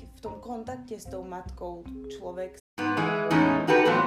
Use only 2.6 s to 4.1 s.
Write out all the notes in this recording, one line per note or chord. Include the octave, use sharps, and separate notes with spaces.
G#2 B3
E3 G#3
E2 A2 G#3 C#4 D#4
D#4 F#4 G4 A4 B4
A2 E3 F#3 B3 C4 F4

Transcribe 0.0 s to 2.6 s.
v tom kontakte s tou matkou človek